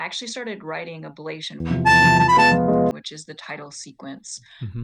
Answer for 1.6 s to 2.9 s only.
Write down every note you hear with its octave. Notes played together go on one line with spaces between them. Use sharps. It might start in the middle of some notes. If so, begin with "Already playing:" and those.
Already playing: E2
C3 F3
E2 A5
C3 F3
F3 A5
B5
G#3 B3 F4 A5
F3
G#3 B3 F4